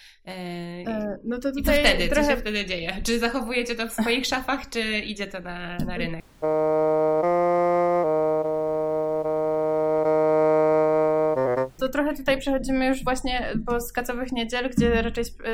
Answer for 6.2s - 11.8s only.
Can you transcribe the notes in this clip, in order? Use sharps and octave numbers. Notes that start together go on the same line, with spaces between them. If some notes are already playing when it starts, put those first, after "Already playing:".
D#3
F3
D#3
D#3
D#3
D#3
C3
B2
C3